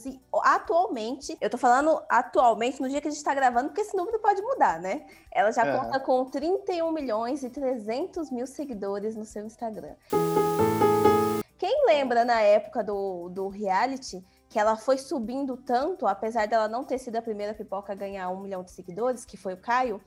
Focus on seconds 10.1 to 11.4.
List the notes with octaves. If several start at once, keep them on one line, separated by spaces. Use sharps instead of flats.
E3 G#4
G#4
A2 A4
G#4
A2 G#4